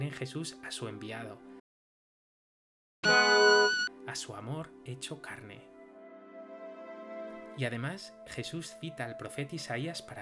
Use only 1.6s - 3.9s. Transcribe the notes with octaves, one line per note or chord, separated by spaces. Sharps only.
G#3 B3 F#6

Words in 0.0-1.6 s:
en Jesús a su enviado,